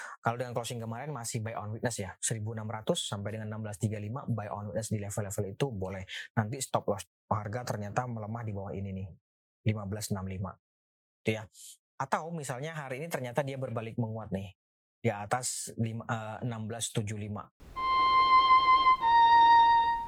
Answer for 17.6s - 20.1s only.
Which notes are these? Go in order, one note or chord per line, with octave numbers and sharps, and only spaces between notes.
C6
A#5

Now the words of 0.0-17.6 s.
kalau dengan closing kemarin masih buy on witness ya 1600 sampai dengan 1635 buy on witness di level-level itu boleh. Nanti stop loss harga ternyata melemah di bawah ini nih 1565. Itu ya. Atau misalnya hari ini ternyata dia berbalik menguat nih di atas 5, uh, 1675.